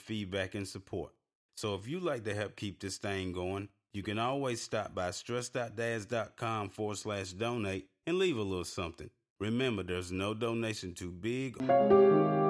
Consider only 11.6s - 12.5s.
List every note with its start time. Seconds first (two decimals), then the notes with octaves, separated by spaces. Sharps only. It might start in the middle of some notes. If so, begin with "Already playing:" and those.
Already playing: C3
11.69 C#5 F5
11.80 G#3
11.90 G4
12.11 D#3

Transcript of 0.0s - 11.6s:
feedback and support. So if you'd like to help keep this thing going, you can always stop by stressedoutdads.com forward slash donate and leave a little something. Remember, there's no donation too big